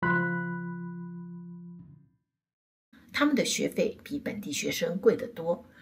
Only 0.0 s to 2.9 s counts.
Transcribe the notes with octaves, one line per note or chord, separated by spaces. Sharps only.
C#2 F3 B5 C6 F#6